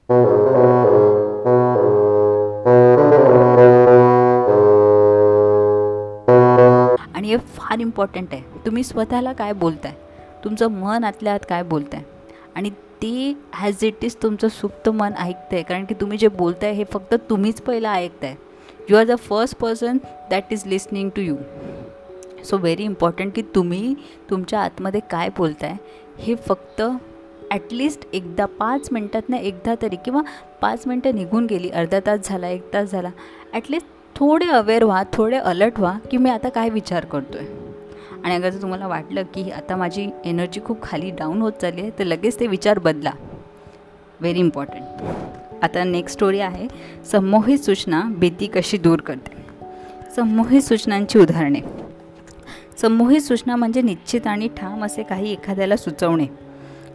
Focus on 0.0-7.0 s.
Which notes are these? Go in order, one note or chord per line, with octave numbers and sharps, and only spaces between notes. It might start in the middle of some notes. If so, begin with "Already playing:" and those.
B2
G#2
C3
B2
G#2
B2
G#2
B2
D3
D3
C3
B2
B2
B2
G#2
B2
B2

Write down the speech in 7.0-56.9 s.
आणि हे फार इम्पॉर्टंट आहे. तुम्ही स्वतःला काय बोलताय? तुमचं मन आतल्या आत काय बोलताय? आणि ती ॲज इट इज तुमचं सुप्त मन ऐकतं आहे कारण की तुम्ही जे बोलताय हे फक्त तुम्हीच पहिलं ऐकताय. You are the first person that is listening to you so very important की तुम्ही तुमच्या आतमध्ये काय बोलताय हे फक्त ॲटलिस्ट एकदा पाच मिनटातनं एकदा तरी किंवा पाच मिनटं निघून गेली अर्धा तास झाला एक तास झाला ॲटलिस्ट थोडे अवेअर व्हा थोडे अलर्ट व्हा की मी आता काय विचार करतो आहे आणि अगर जर तुम्हाला वाटलं की आता माझी एनर्जी खूप खाली डाऊन होत चालली आहे तर लगेच ते विचार बदला. व्हेरी इम्पॉर्टंट आता नेक्स्ट स्टोरी आहे संमोहित सूचना भीती कशी दूर करते? संमोहित सूचनांची उदाहरणे. संमोहित सूचना म्हणजे निश्चित आणि ठाम असे काही एखाद्याला सुचवणे.